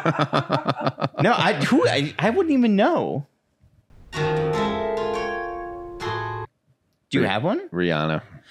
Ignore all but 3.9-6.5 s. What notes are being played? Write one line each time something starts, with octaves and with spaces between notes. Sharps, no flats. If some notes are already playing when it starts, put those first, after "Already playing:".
D#3 F3 F#4 A#5
F2
G#3 A4 A#4 E5
F4 G#5
C#5 G5
A2 F#4 G#4 A4 C6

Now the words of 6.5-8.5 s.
Do you have one? Rihanna.